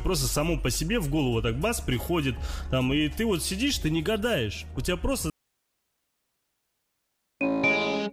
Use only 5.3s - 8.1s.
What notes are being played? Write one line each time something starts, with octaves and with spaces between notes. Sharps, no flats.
A1 C#4 C#5 D#7
G#3 D7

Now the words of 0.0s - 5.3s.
просто само по себе в голову так бас приходит, там, и ты вот сидишь, ты не гадаешь. У тебя просто,